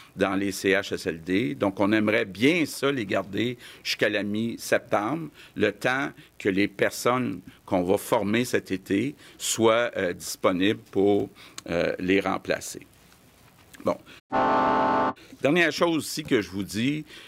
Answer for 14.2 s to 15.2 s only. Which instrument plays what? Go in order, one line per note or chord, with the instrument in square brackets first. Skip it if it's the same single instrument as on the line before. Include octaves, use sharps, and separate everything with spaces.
[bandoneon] F2 G#2 C3 A3 C4 D4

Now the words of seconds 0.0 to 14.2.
dans les CHSLD. Donc, on aimerait bien ça les garder jusqu'à la mi-septembre, le temps que les personnes qu'on va former cet été soient euh, disponibles pour euh, les remplacer. Bon,